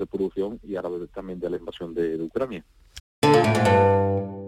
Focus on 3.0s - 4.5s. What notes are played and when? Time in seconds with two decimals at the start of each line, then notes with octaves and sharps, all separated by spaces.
3.23 D3
3.34 A#2
3.44 A2
3.55 G#2
3.65 G2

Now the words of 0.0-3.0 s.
de producción y ahora también de la invasión de Ucrania.